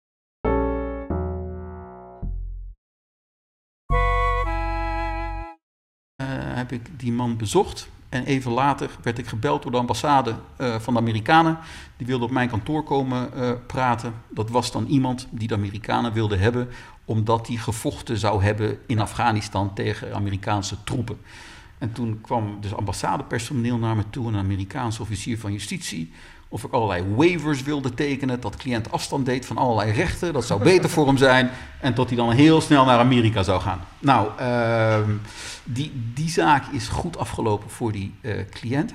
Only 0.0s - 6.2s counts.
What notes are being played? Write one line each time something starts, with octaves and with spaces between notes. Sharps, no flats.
A#1 G3 C#4 A4
B1 E2
F1
F#1 B4 F5 C#6
E4 G#5